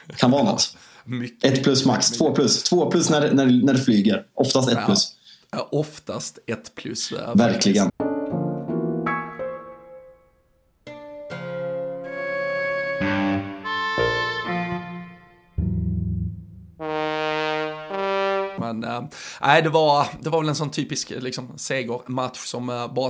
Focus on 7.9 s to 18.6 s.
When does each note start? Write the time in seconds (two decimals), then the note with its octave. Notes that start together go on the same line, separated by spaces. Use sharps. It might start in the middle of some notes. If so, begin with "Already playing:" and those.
8.00 C#4 D4 A4 D5 D#5
8.30 D3 F3 A#3 C#4
8.68 E3 A#3 B3 F4 F#4
9.06 G#5 C#6 E6 G#6 B6 C#7
9.39 C5
10.87 D4
11.30 C#3 F3
12.09 C#5
13.01 G2
13.65 A4 C6
13.98 A#1 A#4
14.45 F3
15.58 D#2 G#2 E3 F#3
16.81 D#3
17.91 G3